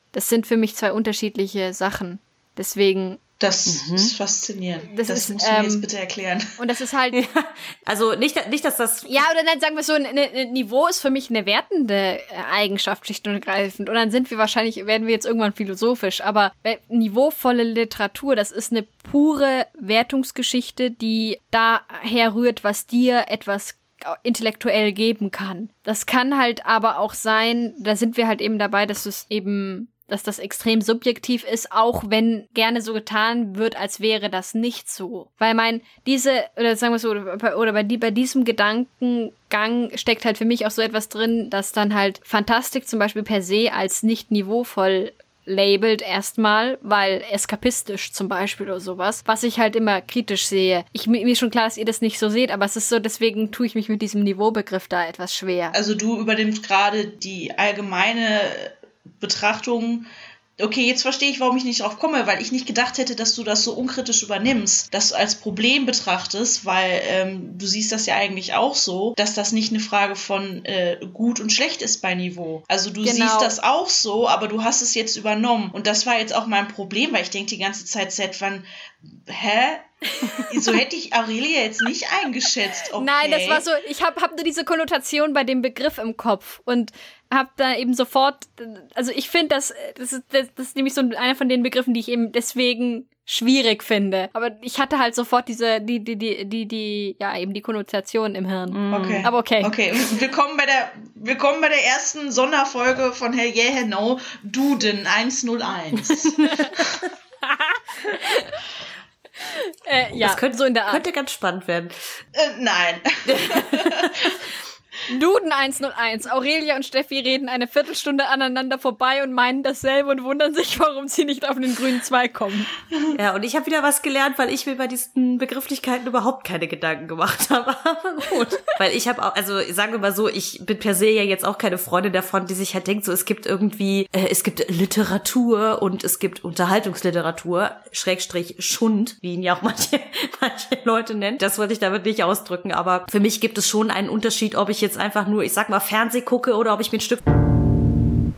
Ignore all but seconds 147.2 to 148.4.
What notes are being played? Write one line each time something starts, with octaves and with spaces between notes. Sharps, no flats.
A1 D#2 A#2 D3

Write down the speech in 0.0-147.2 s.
Das sind für mich zwei unterschiedliche Sachen. Deswegen, Das ist faszinierend. Das Das, ist, musst du mir ähm, jetzt bitte erklären. und das ist halt, also nicht, nicht, dass das Ja, oder dann sagen wir so, ein ein Niveau ist für mich eine wertende äh, Eigenschaft, schlicht und ergreifend. Und dann sind wir wahrscheinlich, werden wir jetzt irgendwann philosophisch. Aber äh, niveauvolle Literatur, das ist eine pure Wertungsgeschichte, die daher rührt, was dir etwas intellektuell geben kann. Das kann halt aber auch sein, da sind wir halt eben dabei, dass es eben dass das extrem subjektiv ist, auch wenn gerne so getan wird, als wäre das nicht so. Weil mein, diese, oder sagen wir so, oder bei, oder bei, bei diesem Gedankengang steckt halt für mich auch so etwas drin, dass dann halt Fantastik zum Beispiel per se als nicht niveauvoll labelt erstmal, weil eskapistisch zum Beispiel oder sowas, was ich halt immer kritisch sehe. Ich, mir ist schon klar, dass ihr das nicht so seht, aber es ist so, deswegen tue ich mich mit diesem Niveaubegriff da etwas schwer. Also du übernimmst gerade die allgemeine Betrachtung. Okay, jetzt verstehe ich, warum ich nicht drauf komme, weil ich nicht gedacht hätte, dass du das so unkritisch übernimmst, dass du als Problem betrachtest, weil ähm, du siehst das ja eigentlich auch so, dass das nicht eine Frage von äh, gut und schlecht ist bei Niveau. Also du Genau. siehst das auch so, aber du hast es jetzt übernommen. Und das war jetzt auch mein Problem, weil ich denke die ganze Zeit, seit wann, hä? so hätte ich Aurelia jetzt nicht eingeschätzt. Okay. Nein, das war so, ich habe hab nur diese Konnotation bei dem Begriff im Kopf und habe da eben sofort, also ich finde, das, das, ist, das, das ist nämlich so einer von den Begriffen, die ich eben deswegen schwierig finde. Aber ich hatte halt sofort diese, die, die, die, die, die, ja, eben die Konnotation im Hirn. Okay. Aber okay. Okay, willkommen bei der willkommen bei der ersten Sonderfolge von Hell Yeah Hell No Duden 101. Äh, ja, das könnte, so in der Art. könnte ganz spannend werden. äh, nein. Duden 101. Aurelia und Steffi reden eine Viertelstunde aneinander vorbei und meinen dasselbe und wundern sich, warum sie nicht auf den grünen Zweig kommen. Ja, und ich habe wieder was gelernt, weil ich mir bei diesen Begrifflichkeiten überhaupt keine Gedanken gemacht habe. Gut. weil ich habe auch, also sagen wir mal so, ich bin per se ja jetzt auch keine Freundin davon, die sich halt denkt, so es gibt irgendwie, äh, es gibt Literatur und es gibt Unterhaltungsliteratur, Schrägstrich Schund, wie ihn ja auch manche, manche Leute nennen. Das wollte ich damit nicht ausdrücken, aber für mich gibt es schon einen Unterschied, ob ich jetzt einfach nur, ich sag mal, Fernseh gucke oder ob ich mir ein Stück